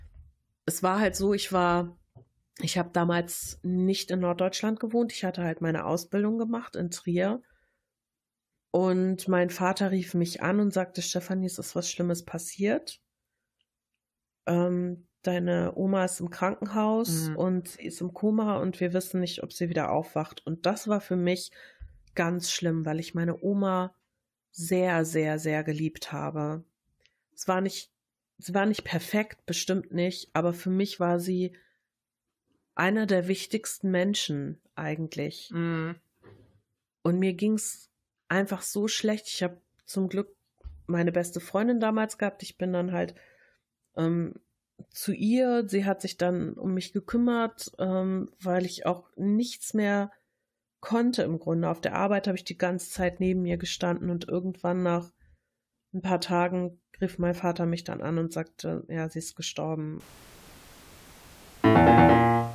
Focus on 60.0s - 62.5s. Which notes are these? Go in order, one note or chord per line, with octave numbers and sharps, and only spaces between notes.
A2
E2
A#2
E2
A#2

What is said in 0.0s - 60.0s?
es war halt so, ich war, ich habe damals nicht in Norddeutschland gewohnt. Ich hatte halt meine Ausbildung gemacht in Trier. Und mein Vater rief mich an und sagte, Stefanie, es ist was Schlimmes passiert. Ähm, deine Oma ist im Krankenhaus Mhm. und sie ist im Koma und wir wissen nicht, ob sie wieder aufwacht. Und das war für mich ganz schlimm, weil ich meine Oma sehr, sehr, sehr geliebt habe. Es war nicht, sie war nicht perfekt, bestimmt nicht, aber für mich war sie einer der wichtigsten Menschen eigentlich. Mm. Und mir ging's einfach so schlecht. Ich habe zum Glück meine beste Freundin damals gehabt. Ich bin dann halt ähm, zu ihr. Sie hat sich dann um mich gekümmert, ähm, weil ich auch nichts mehr konnte im Grunde. Auf der Arbeit habe ich die ganze Zeit neben ihr gestanden und irgendwann nach ein paar Tagen griff mein Vater mich dann an und sagte, ja, sie ist gestorben